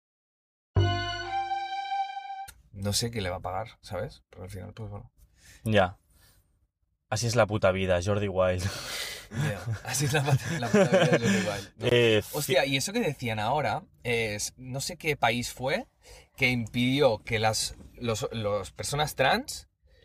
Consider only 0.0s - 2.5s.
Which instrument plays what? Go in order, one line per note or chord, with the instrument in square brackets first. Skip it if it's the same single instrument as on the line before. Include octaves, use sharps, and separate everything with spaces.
[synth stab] G1 [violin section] F4 F#6
[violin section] G5